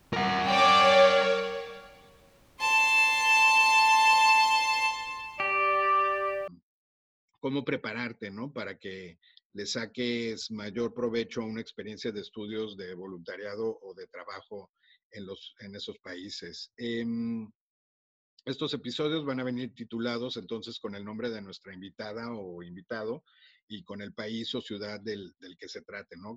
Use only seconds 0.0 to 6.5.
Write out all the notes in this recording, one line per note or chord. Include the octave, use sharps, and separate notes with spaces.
A#4 F#5
C#5 D5 G5
A5 C6
G4 D5